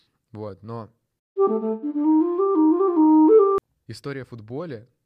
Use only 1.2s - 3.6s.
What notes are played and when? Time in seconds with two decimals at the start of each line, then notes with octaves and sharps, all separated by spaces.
1.37 G4
1.48 A3
1.61 A3
1.83 D4
1.94 D4
2.04 D#4
2.21 F4
2.39 G4
2.55 D#4
2.72 F4
2.80 G4
2.88 F4
2.96 D#4
3.28 A4
3.39 G4